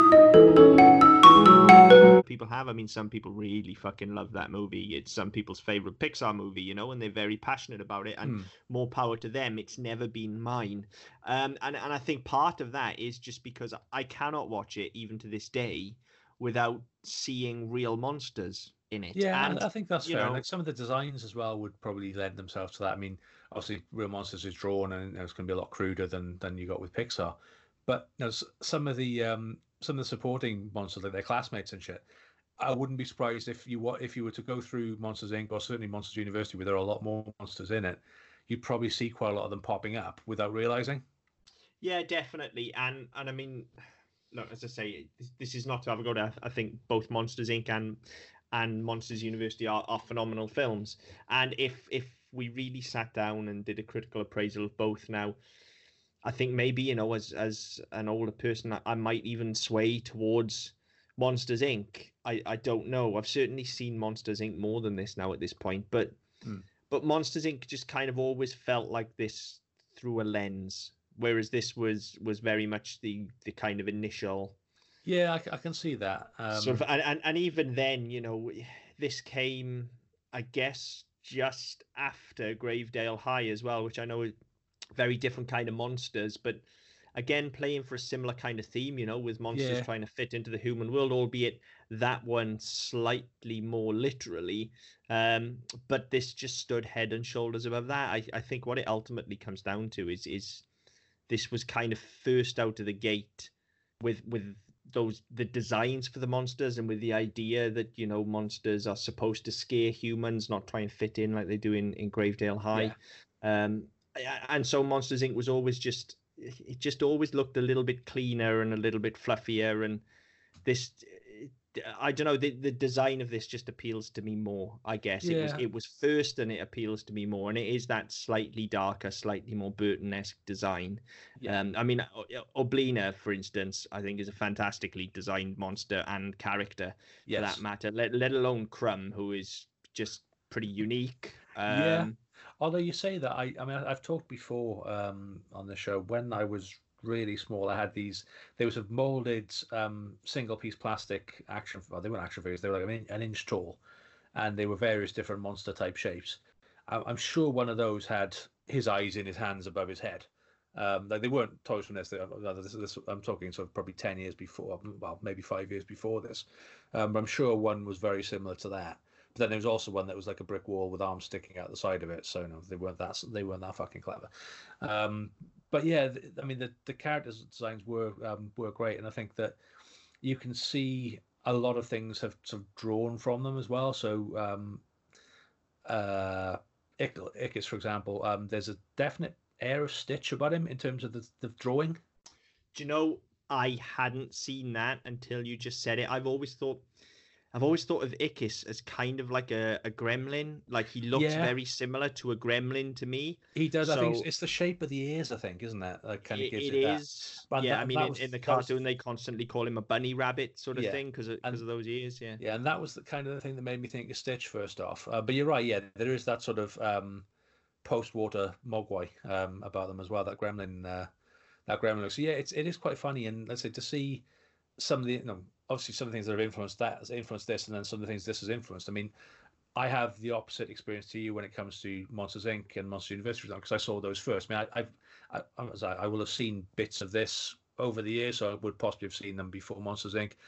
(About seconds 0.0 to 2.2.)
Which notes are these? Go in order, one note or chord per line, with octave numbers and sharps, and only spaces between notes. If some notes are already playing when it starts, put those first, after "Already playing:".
Already playing: D#4 E4 D#6
D#4 D#5
E3 A4
D#4
C#4 A4
C#4
D#4 F#5
D#4 E6
E3 C#6
G#3
F#3 E6
G#3
F#3 F#5
B4
F#3